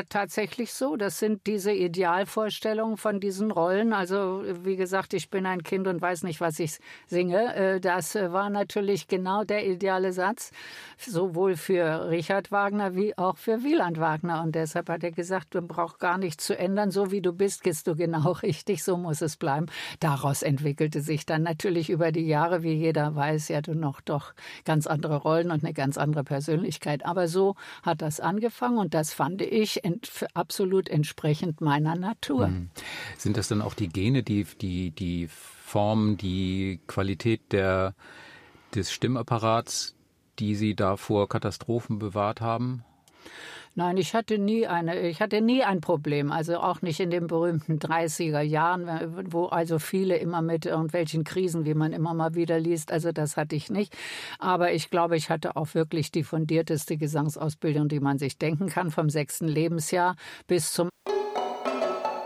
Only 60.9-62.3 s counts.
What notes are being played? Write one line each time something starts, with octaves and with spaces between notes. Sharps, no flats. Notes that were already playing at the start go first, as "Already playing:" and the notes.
G4 G#4
F#5 B5
C4 E5
F#3 D5 E5
C#5 A5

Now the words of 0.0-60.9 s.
tatsächlich so. Das sind diese Idealvorstellungen von diesen Rollen. Also, wie gesagt, ich bin ein Kind und weiß nicht, was ich singe. Äh, das war natürlich genau der ideale Satz, sowohl für Richard Wagner wie auch für Wieland Wagner. Und deshalb hat er gesagt, du brauchst gar nichts zu ändern. So wie du bist, bist du genau richtig. So muss es bleiben. Daraus entwickelte sich dann natürlich über die Jahre, wie jeder weiß, ja, du noch doch ganz andere Rollen und eine ganz andere Persönlichkeit. Aber so hat das angefangen angefangen und das fand ich absolut entsprechend meiner Natur. Mhm. Sind das dann auch die Gene, die, die, die Form, die Qualität der, des Stimmapparats, die Sie da vor Katastrophen bewahrt haben? Nein, ich hatte nie eine, ich hatte nie ein Problem. Also auch nicht in den berühmten 30er Jahren, wo also viele immer mit irgendwelchen Krisen, wie man immer mal wieder liest. Also das hatte ich nicht. Aber ich glaube, ich hatte auch wirklich die fundierteste Gesangsausbildung, die man sich denken kann, vom sechsten Lebensjahr bis zum